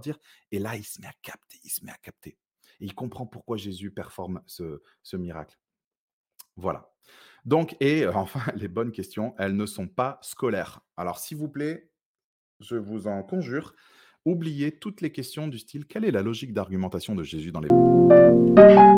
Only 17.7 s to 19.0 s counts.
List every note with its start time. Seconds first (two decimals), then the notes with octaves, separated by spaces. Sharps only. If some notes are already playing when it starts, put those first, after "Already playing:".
Already playing: C3 F3 A#3 F4
17.94 F3
18.10 D5
18.26 A#3
18.57 G3 D#5
18.77 G#5